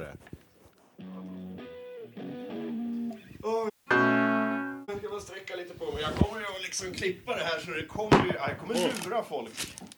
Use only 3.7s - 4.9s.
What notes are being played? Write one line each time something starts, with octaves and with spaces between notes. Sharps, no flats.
B2 A3 C#4 G6